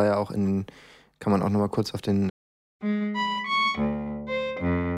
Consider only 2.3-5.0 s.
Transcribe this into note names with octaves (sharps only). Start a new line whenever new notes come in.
G#3
B5
C#6
D2
C5
F2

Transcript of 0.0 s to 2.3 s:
ja auch in, kann man auch nochmal kurz auf den